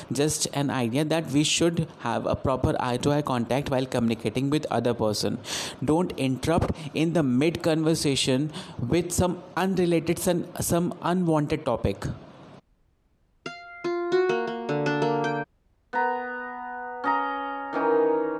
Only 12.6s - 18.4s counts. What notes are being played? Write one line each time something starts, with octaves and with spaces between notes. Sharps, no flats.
F5
F4
F#4
A#3
A#3
D3
D4
A#3
G5
B3 A#5
C#4 D#5 A#5
D#3 E3 C#4 D#4